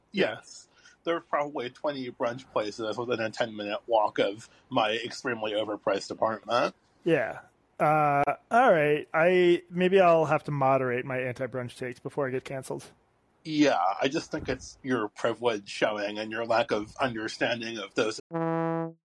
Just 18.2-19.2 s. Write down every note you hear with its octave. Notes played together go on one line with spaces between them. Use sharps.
E3